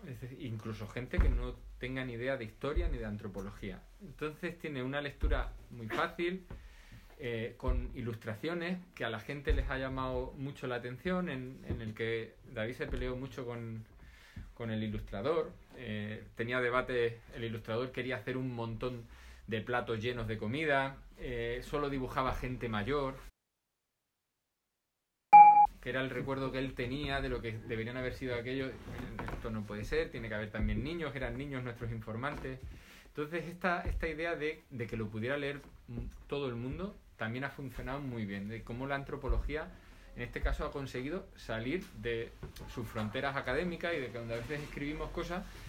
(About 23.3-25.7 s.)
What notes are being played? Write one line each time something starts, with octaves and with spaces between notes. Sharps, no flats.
G#5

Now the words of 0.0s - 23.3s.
Incluso gente que no tenga ni idea de historia ni de antropología. Entonces tiene una lectura muy fácil, eh, con ilustraciones que a la gente les ha llamado mucho la atención, en, en el que David se peleó mucho con, con el ilustrador. Eh, tenía debate, el ilustrador quería hacer un montón de platos llenos de comida, eh, solo dibujaba gente mayor,